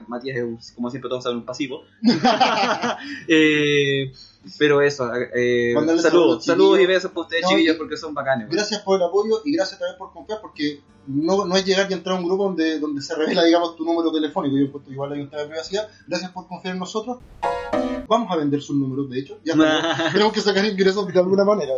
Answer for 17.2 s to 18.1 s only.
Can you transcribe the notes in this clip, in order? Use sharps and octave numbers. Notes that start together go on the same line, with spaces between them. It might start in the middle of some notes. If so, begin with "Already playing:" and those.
B4 C#5 F5 G#5 A#5
B3 C4 E4 D5 D#5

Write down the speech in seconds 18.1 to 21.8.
Vamos a vender sus números, de hecho. Ya tenemos que sacar ingresos de alguna manera.